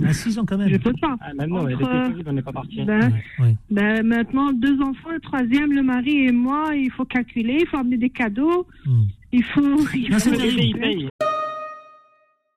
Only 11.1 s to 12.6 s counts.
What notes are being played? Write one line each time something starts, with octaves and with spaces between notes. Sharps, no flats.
D#5